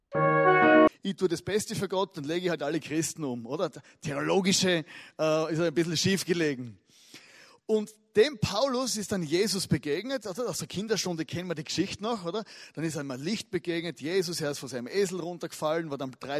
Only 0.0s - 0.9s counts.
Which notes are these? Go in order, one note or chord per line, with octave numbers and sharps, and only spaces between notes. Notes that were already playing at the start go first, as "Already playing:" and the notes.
D#3 C#5
F#4
A#3 D#4